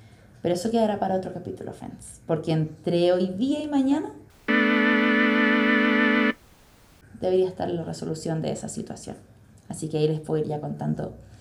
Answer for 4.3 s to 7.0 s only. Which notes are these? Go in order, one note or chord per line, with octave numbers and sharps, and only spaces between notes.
A3 B3 D4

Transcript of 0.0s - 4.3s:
Pero eso quedará para otro capítulo, friends, porque entre hoy día y mañana